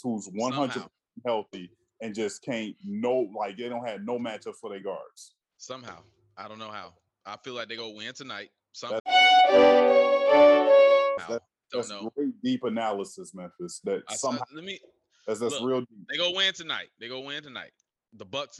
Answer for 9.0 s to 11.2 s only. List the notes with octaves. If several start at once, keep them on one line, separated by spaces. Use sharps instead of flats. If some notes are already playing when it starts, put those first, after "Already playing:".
F#5
B3 D4 G4 D5
C#5
D4 F#4 A4 D5
C#5